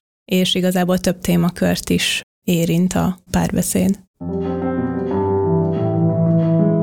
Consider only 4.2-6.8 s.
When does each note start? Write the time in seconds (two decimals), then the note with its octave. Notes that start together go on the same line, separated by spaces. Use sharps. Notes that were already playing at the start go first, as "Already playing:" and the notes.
Already playing: F2
4.29 G3
4.45 C4
4.62 C4
4.78 B2
4.95 G3
5.11 G2
5.28 G3
5.44 E3
5.61 G3
5.76 A2
5.93 E3
6.09 E3
6.26 E3
6.43 E3
6.59 G#3